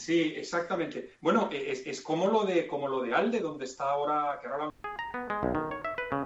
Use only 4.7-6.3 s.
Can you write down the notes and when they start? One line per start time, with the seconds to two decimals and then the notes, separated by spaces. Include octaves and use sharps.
4.84 G#4
4.99 A#5
5.14 B3
5.30 G#3
5.43 B1
5.55 D#3
5.71 C#5
5.85 E5
5.98 B4
6.12 C#3